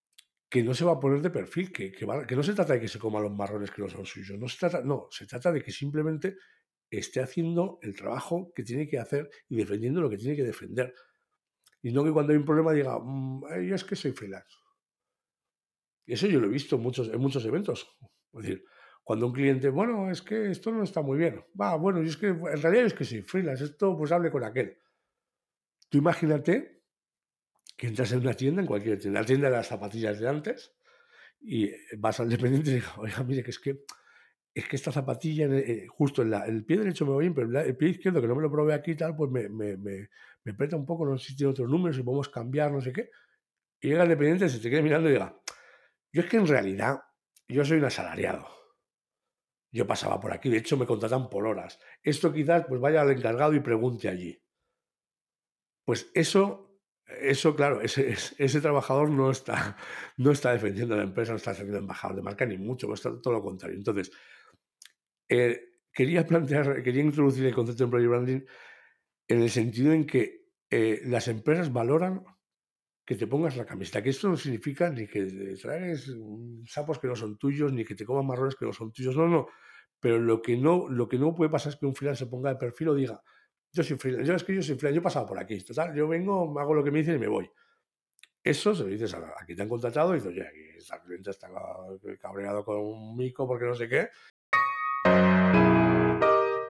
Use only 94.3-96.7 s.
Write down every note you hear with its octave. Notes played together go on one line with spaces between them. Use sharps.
C#6 D#6 A#6 C#7
F#2 F#3 C5 D#5
B1 F#2 E4 G#4 D#7
G4 A#4 D#5 D6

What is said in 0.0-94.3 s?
que no se va a poner de perfil, que, que, no se trata de que se coma los marrones que no son suyos, no se trata, no, se trata de que simplemente esté haciendo el trabajo que tiene que hacer y defendiendo lo que tiene que defender. Y no que cuando hay un problema diga, mm, yo es que soy freelance. Eso yo lo he visto muchos, en muchos eventos. Decir, cuando un cliente, bueno, es que esto no está muy bien. Va, bueno, y es que en realidad es que soy freelance, esto pues hable con aquel. Tú imagínate que entras en una tienda, en cualquier tienda, la tienda de las zapatillas de antes, y vas al dependiente y dices, oiga, mire, que es que es que esta zapatilla, eh, justo en el pie derecho me va bien, pero el pie izquierdo, que no me lo probé aquí y tal, pues me, me, me, me un poco, no sé si tiene otros números, si podemos cambiar, no sé qué. Y llega el dependiente, se te queda mirando y diga, yo es que en realidad yo soy un asalariado. Yo pasaba por aquí, de hecho me contratan por horas. Esto quizás pues vaya al encargado y pregunte allí. Pues eso, eso claro, ese, trabajador no está, no está defendiendo a la empresa, no está haciendo embajador de marca, ni mucho, está todo lo contrario. Entonces, eh, quería plantear, quería introducir el concepto de employee branding en el sentido en que eh, las empresas valoran que te pongas la camiseta, que esto no significa ni que traes sapos que no son tuyos, ni que te coman marrones que no son tuyos, no, no. Pero lo que no, lo que no puede pasar es que un freelance se ponga de perfil o diga, yo soy freelance, yo es que yo soy freelance, yo he pasado por aquí, total, yo vengo, hago lo que me dicen y me voy. Eso se lo dices a aquí te han contratado y dices, oye, aquí esta cliente está cabreado con un mico porque no sé qué,